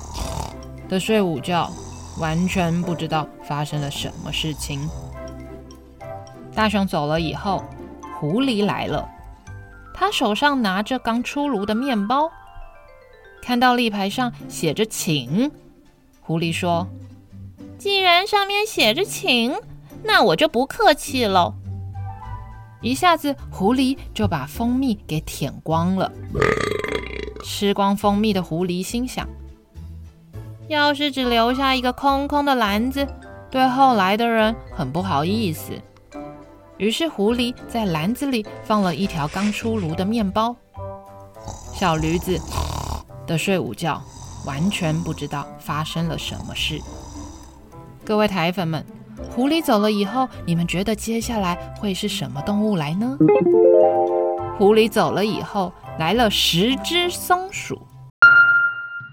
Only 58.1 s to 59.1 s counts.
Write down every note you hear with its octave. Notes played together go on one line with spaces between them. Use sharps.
F6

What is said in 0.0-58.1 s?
的睡午觉，完全不知道发生了什么事情。大熊走了以后，狐狸来了。他手上拿着刚出炉的面包，看到立牌上写着“请”，狐狸说：“既然上面写着‘请’，那我就不客气喽。”一下子，狐狸就把蜂蜜给舔光了。吃光蜂蜜的狐狸心想：“要是只留下一个空空的篮子，对后来的人很不好意思。”于是，狐狸在篮子里放了一条刚出炉的面包。小驴子的睡午觉，完全不知道发生了什么事。各位台粉们，狐狸走了以后，你们觉得接下来会是什么动物来呢？狐狸走了以后，来了十只松鼠，